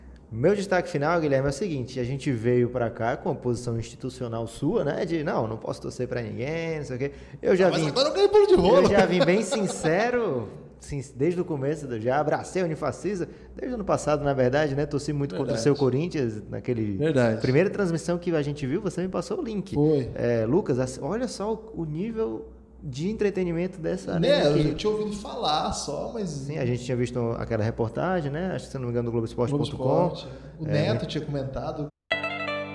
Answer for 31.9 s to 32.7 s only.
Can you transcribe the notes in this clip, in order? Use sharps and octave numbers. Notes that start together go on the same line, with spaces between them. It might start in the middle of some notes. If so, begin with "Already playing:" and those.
G2 D3 E5
E5
F5
E5
D5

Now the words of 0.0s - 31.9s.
Meu destaque final, Guilherme, é o seguinte: a gente veio para cá com a posição institucional sua, né? De não, não posso torcer para ninguém, não sei o quê. Eu já ah, vim. Mas agora eu ganhei pulo de rolo. Eu já vim bem sincero. desde o começo, já abracei a Unifacisa, desde o ano passado, na verdade, né? Torci muito verdade. contra o seu Corinthians, naquele. Verdade. Primeira transmissão que a gente viu, você me passou o link. Foi. É, Lucas, olha só o nível de entretenimento dessa né. Né, eu tinha ouvido falar só, mas. Sim, a gente tinha visto aquela reportagem, né? Acho que se não me engano, do Globoesporte.com. O é, Neto tinha comentado